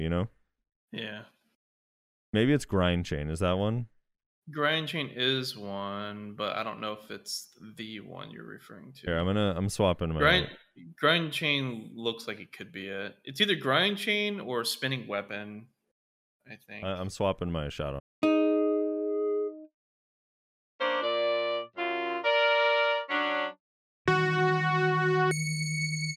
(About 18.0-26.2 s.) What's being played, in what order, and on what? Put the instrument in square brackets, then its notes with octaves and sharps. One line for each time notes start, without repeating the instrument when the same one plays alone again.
[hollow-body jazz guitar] D#4 [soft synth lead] G#4
[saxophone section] A#3 C#4 D4 C5
A#2 D5
F#2 F4
A#4 D5
F#3 C#4 D4
[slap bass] D#3 E3 G3 [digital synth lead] F#4
[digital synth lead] C#7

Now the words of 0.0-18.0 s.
You know, yeah. maybe it's grind chain. Is that one? Grind chain is one, but I don't know if it's the one you're referring to. Here, I'm gonna I'm swapping my. grind grind chain looks like it could be it. It's either grind chain or spinning weapon. I think. I, I'm swapping my shot on.